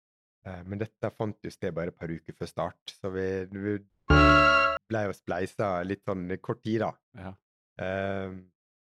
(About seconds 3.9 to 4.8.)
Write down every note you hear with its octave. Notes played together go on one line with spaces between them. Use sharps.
D2 C#5 E5 F6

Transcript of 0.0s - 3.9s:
Eh, men dette fant jo sted bare et par uker før start, så vi, vi